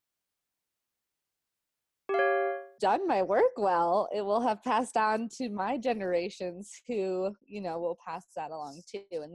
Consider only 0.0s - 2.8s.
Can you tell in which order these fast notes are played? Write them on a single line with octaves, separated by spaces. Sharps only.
G4 F5 C#5